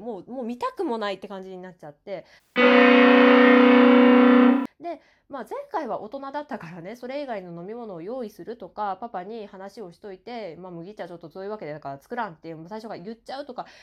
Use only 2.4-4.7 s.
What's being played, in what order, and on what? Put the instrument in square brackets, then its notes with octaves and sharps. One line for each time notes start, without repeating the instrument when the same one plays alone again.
[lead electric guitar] B3 C#4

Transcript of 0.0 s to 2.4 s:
もう、もう見たくもないって感じになっちゃって。